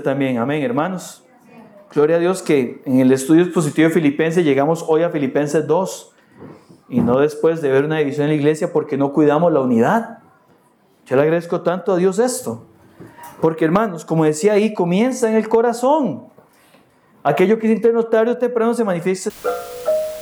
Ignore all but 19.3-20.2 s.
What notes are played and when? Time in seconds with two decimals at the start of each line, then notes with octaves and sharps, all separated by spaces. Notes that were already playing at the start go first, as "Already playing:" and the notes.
19.44 A4 B4 C#5 F5 D#6
19.86 D#5 E5 E6